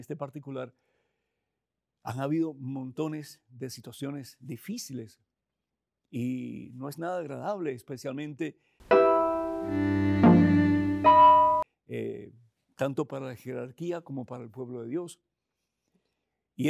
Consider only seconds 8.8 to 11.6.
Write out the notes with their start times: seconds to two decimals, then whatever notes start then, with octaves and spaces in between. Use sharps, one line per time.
8.91 E4 G4 B4 E5
9.65 G2 D4
10.23 F3 G#3 A#3
11.04 D#5 B5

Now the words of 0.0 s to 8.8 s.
este particular, han habido montones de situaciones difíciles y no es nada agradable, especialmente